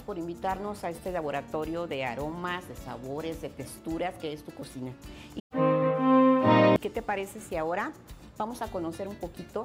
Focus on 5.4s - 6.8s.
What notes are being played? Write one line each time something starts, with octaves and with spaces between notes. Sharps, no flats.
D#3 C4
C4
A#2 G3 C4 D#4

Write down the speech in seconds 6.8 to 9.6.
qué te parece si ahora vamos a conocer un poquito